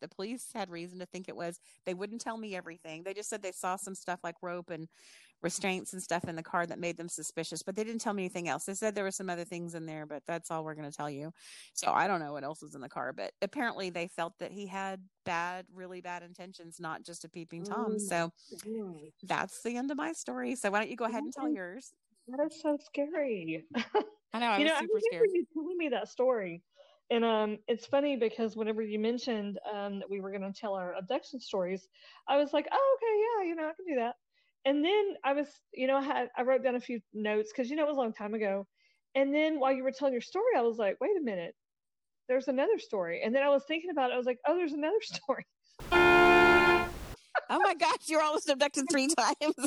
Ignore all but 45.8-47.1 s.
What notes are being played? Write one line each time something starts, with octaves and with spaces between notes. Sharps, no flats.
D2 F4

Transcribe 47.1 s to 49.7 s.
oh my gosh, you're almost abducted three times.